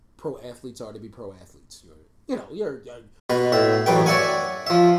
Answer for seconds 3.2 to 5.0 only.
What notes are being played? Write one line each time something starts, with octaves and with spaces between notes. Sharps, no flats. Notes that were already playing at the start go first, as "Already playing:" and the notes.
B2 B4
A2 E5
A1 F#2 B4 G5
C#5 D5 E5 F#5 G#5
F3 E5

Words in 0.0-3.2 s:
pro athletes are to be pro athletes. You know, you're you're,